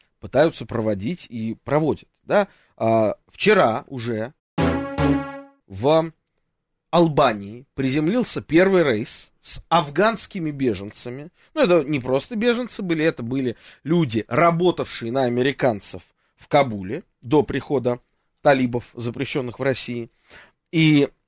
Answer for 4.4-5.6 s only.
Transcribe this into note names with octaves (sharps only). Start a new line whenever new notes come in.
E2 C3 E3 C#4
D#2 D3 C#4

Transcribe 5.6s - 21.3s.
в Албании приземлился первый рейс с афганскими беженцами. Ну, это не просто беженцы были, это были люди, работавшие на американцев в Кабуле до прихода талибов, запрещенных в России. И